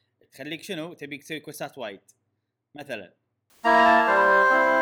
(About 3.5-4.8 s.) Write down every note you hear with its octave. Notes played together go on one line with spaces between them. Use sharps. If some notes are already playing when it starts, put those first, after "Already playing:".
A#3 E4 A#5
A5
G3 C5
C4 E4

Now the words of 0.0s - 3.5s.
تخليك شنو؟ تبيك تسوي كوستات وايد. مثلا